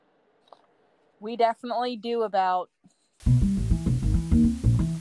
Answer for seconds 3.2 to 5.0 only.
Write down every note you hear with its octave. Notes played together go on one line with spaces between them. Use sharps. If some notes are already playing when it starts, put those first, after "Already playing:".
B2
G3
A1
E3
E1
G#1
E3
D#2
C4
A#1
E3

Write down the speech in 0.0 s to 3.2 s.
We definitely do about